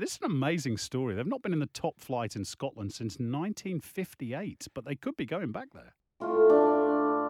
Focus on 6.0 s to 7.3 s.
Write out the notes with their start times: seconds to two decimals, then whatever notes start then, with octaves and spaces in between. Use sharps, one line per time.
6.20 A2 A3 F4
6.50 D4